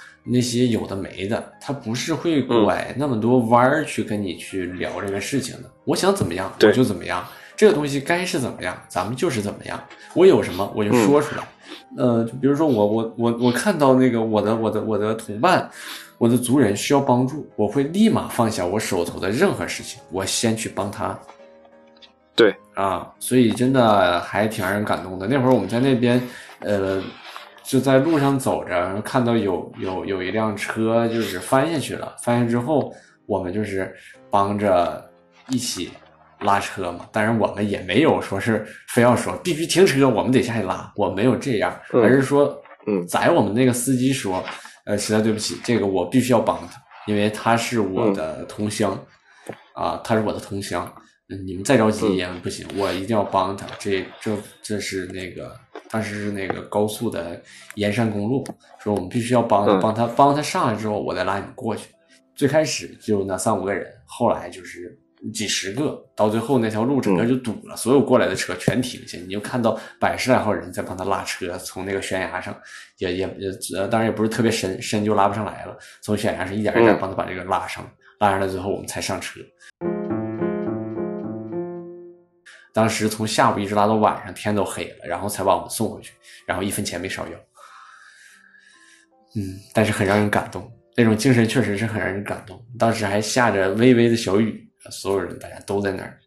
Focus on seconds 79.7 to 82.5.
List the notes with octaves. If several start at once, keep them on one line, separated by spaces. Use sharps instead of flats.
F3 G#3
A2
F3 G#3
A2
F3 G#3
A2
F3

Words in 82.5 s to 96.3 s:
当时从下午一直拉到晚上，天都黑了，然后才把我们送回去，然后一分钱没少要。嗯，但是很让人感动，那种精神确实是很让人感动。当时还下着微微的小雨，所有人大家都在那儿。